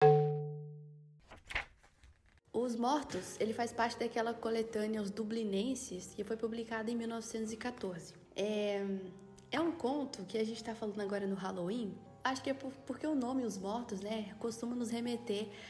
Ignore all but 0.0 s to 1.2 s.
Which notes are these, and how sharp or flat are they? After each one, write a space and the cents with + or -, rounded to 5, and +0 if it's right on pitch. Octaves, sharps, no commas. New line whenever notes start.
D3 +35 A4 +0 F#5 +30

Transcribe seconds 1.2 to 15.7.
Os Mortos, ele faz parte daquela coletânea Os Dublinenses, que foi publicada em 1914. É, é um conto que a gente está falando agora no Halloween, Acho que é por, porque o nome Os Mortos, né, costuma nos remeter